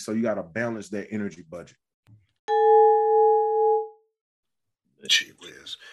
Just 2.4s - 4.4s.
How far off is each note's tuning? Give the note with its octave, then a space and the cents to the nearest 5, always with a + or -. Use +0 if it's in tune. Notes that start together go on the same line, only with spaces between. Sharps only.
A4 +0 G#5 +0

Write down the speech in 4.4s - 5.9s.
Gee whiz.